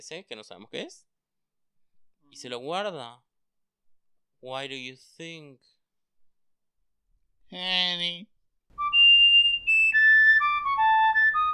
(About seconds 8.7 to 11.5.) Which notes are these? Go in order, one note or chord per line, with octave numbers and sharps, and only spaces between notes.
D6
F7
E7
A6
D6
C#6
A5
A6
D#6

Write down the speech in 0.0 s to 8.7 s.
ese, que no sabemos qué es, y se lo guarda. Why do you think? Annie.